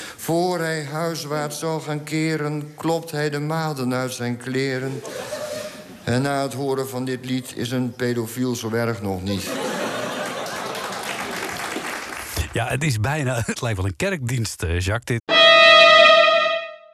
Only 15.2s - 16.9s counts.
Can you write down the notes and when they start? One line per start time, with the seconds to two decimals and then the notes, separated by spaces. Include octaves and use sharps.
15.30 D#5 E5